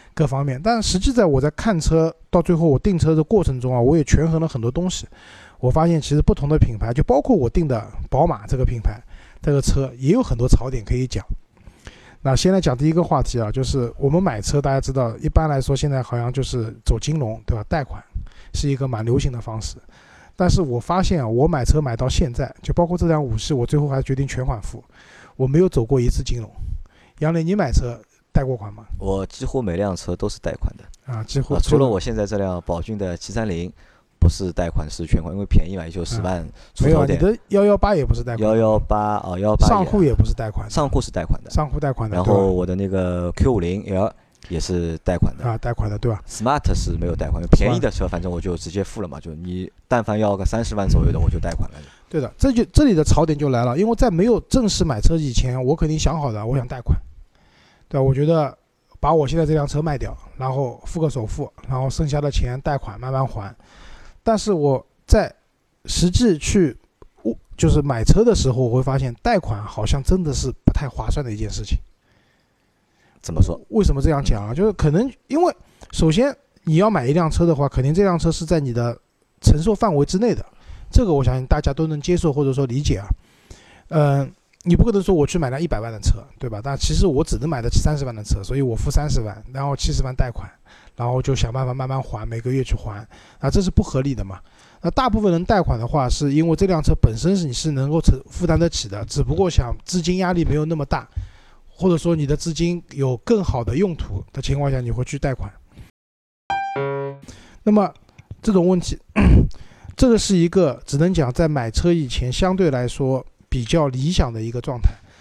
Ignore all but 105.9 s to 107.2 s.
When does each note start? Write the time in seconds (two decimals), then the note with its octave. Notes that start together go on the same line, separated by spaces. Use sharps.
106.50 G5
106.76 C#3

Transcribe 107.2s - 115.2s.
那么这种问题，这个是一个只能讲在买车以前相对来说比较理想的一个状态。